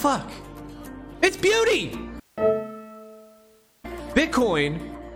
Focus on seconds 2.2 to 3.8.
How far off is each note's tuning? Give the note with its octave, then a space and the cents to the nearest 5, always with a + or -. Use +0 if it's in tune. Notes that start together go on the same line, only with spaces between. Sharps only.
A3 -10 A4 +0 E5 -35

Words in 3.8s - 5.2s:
Bitcoin